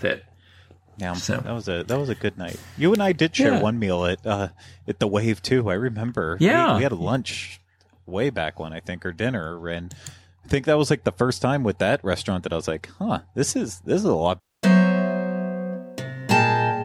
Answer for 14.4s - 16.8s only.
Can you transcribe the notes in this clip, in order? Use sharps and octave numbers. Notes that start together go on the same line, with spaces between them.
F#3 B3 C5 C#5 E5
C3
A#2 G#4 D#5 G5 A5